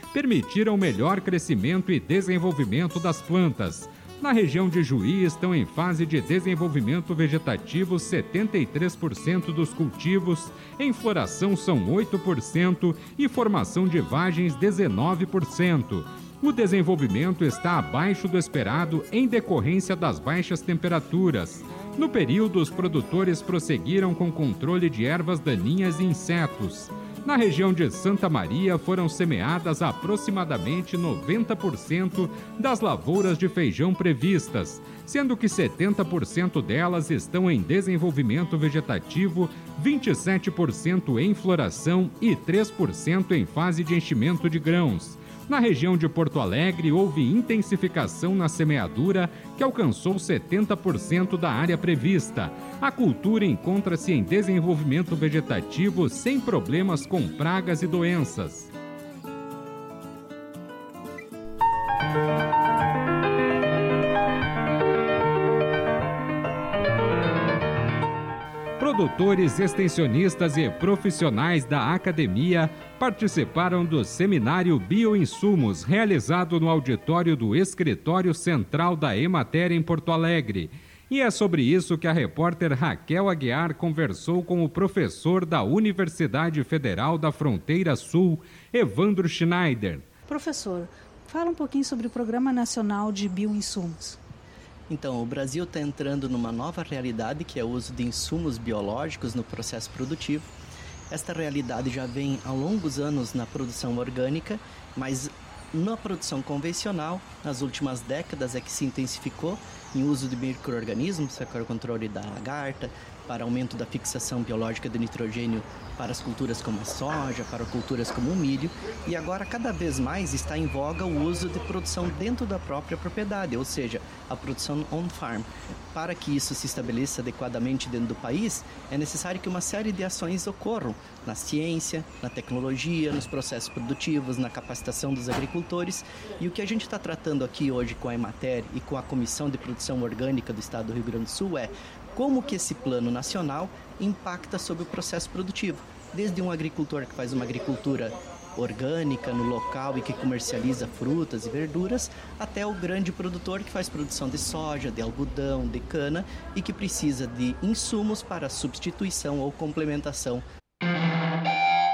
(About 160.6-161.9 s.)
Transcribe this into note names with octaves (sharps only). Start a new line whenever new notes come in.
F3
D#3 E3
F5 G5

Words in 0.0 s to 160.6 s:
permitiram melhor crescimento e desenvolvimento das plantas. Na região de Juí estão em fase de desenvolvimento vegetativo 73% dos cultivos, em floração são 8% e formação de vagens 19%. O desenvolvimento está abaixo do esperado em decorrência das baixas temperaturas. No período, os produtores prosseguiram com controle de ervas daninhas e insetos. Na região de Santa Maria foram semeadas aproximadamente 90% das lavouras de feijão previstas, sendo que 70% delas estão em desenvolvimento vegetativo, 27% em floração e 3% em fase de enchimento de grãos. Na região de Porto Alegre, houve intensificação na semeadura, que alcançou 70% da área prevista. A cultura encontra-se em desenvolvimento vegetativo sem problemas com pragas e doenças. Produtores, extensionistas e profissionais da academia participaram do seminário Bioinsumos, realizado no auditório do Escritório Central da Emater em Porto Alegre. E é sobre isso que a repórter Raquel Aguiar conversou com o professor da Universidade Federal da Fronteira Sul, Evandro Schneider. Professor, fala um pouquinho sobre o Programa Nacional de Bioinsumos. Então, o Brasil está entrando numa nova realidade que é o uso de insumos biológicos no processo produtivo. Esta realidade já vem há longos anos na produção orgânica, mas na produção convencional, nas últimas décadas é que se intensificou em uso de micro-organismos controle da lagarta, para aumento da fixação biológica do nitrogênio para as culturas como a soja, para culturas como o milho, e agora cada vez mais está em voga o uso de produção dentro da própria propriedade, ou seja, a produção on-farm. Para que isso se estabeleça adequadamente dentro do país, é necessário que uma série de ações ocorram na ciência, na tecnologia, nos processos produtivos, na capacitação dos agricultores, e o que a gente está tratando aqui hoje com a Emater e com a Comissão de Produção Orgânica do Estado do Rio Grande do Sul é como que esse plano nacional impacta sobre o processo produtivo. Desde um agricultor que faz uma agricultura orgânica no local e que comercializa frutas e verduras, até o grande produtor que faz produção de soja, de algodão, de cana e que precisa de insumos para substituição ou complementação